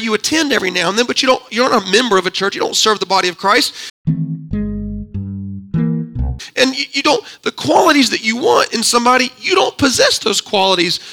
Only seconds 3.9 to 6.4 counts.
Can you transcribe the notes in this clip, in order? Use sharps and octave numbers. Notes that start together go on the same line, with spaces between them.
D#3 E3 A3 C4
G1 G#3
G2
E3 F3 A#3
C2 B2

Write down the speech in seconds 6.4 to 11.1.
and you, you don't. The qualities that you want in somebody, you don't possess those qualities.